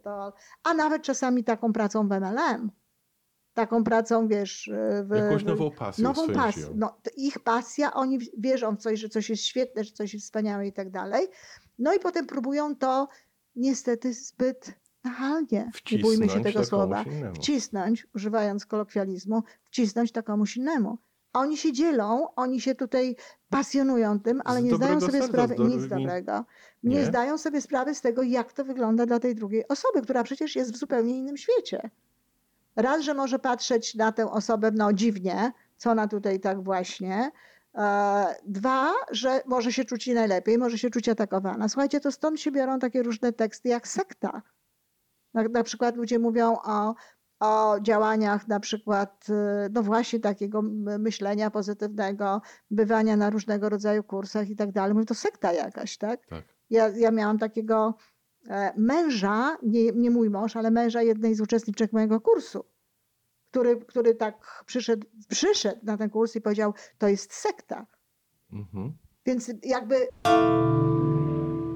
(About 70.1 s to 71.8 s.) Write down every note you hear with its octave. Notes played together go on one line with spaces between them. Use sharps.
E2 B2 D3 A3 E4 F5 D6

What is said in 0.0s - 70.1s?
To, a nawet czasami taką pracą w MLM. Taką pracą, wiesz, w, Jakąś nową pasję nową życiu. No, ich pasja, oni wierzą w coś, że coś jest świetne, że coś jest wspaniałe i tak dalej. No i potem próbują to niestety zbyt nachalnie, nie bójmy się tego słowa, innemu. wcisnąć, używając kolokwializmu, wcisnąć to komuś innemu. Oni się dzielą, oni się tutaj pasjonują tym, ale Z nie zdają sobie sprawy, do- nic dobrego, nie, nie? zdają sobie sprawy z tego, jak to wygląda dla tej drugiej osoby, która przecież jest w zupełnie innym świecie. Raz, że może patrzeć na tę osobę no dziwnie, co ona tutaj tak właśnie. E, Dwa, że może się czuć nie najlepiej, może się czuć atakowana. Słuchajcie, to stąd się biorą takie różne teksty jak sekta. Na, na przykład ludzie mówią o, o działaniach na przykład, y, no właśnie takiego myślenia pozytywnego, bywania na różnego rodzaju kursach i tak dalej. Mówię, to sekta jakaś, tak? Tak. Ja, ja miałam takiego e, męża, nie, nie mój mąż, ale męża jednej z uczestniczek mojego kursu, który, który tak przyszedł, przyszedł na ten kurs i powiedział, to jest sekta. Mhm. Więc jakby,